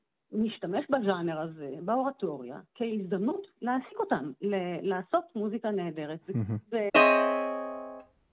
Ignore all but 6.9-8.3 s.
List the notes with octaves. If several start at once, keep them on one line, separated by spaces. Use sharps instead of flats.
C4 G#4 C#5 D#5 E5